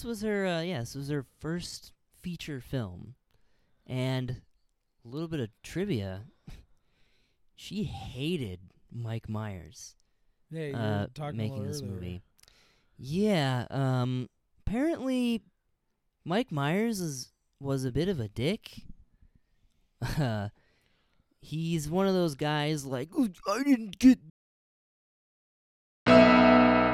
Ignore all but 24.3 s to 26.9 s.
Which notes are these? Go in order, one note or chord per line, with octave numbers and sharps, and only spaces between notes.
B1 B3 E5 E6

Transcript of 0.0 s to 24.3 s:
was her. Uh, yeah, this was her first feature film, and a little bit of trivia. she hated Mike Myers. yeah, you uh, were talking making this earlier. movie. Yeah, um, apparently, Mike Myers is was a bit of a dick. Uh, he's one of those guys like "Oh, I didn't get